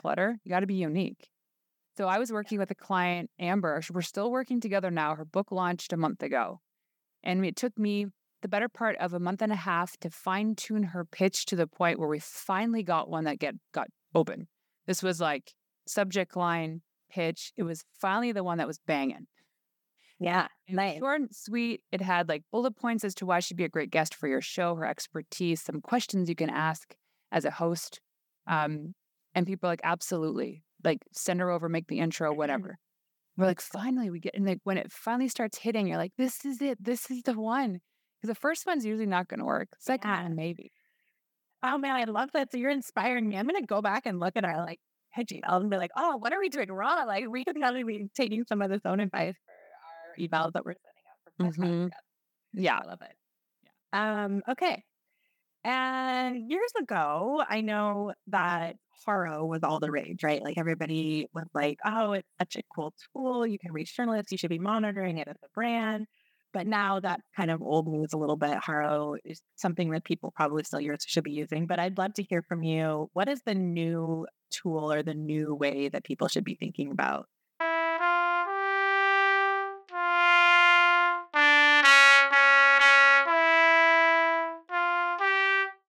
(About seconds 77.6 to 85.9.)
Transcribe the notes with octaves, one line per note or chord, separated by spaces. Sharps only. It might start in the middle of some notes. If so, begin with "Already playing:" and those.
Already playing: E4
F4
G4
F4
D4
C#4
C#4
C#4
E4
F4
G4